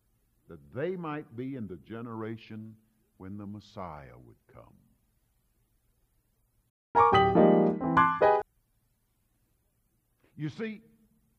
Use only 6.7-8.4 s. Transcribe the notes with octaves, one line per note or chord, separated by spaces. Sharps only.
A#4 G#5 A#5 C#6 D6
D1 G4 G5 D#6 B6 F#7
F3 G3 G#3 A#3 D#4 G4
E3 C4
A5 C6 D6 F#6 G#6
G4 G#4 B4 D#5 G5 G#5